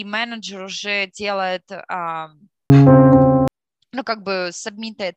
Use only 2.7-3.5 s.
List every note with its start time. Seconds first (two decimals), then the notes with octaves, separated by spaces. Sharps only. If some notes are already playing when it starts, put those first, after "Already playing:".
Already playing: C#3
2.86 C4
3.12 C4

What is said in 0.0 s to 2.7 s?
менеджер уже делает, э,